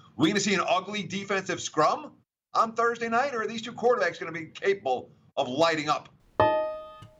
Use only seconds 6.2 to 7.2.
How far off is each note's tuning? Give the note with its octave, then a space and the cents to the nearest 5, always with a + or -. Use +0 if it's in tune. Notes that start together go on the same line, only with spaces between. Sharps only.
D#5 +0 A5 -20